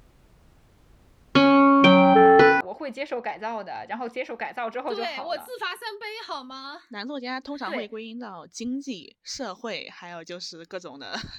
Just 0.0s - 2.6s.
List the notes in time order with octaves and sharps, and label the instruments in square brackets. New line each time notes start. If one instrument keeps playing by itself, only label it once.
[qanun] C#4
[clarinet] F#3 [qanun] G5
[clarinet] A4
[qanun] B4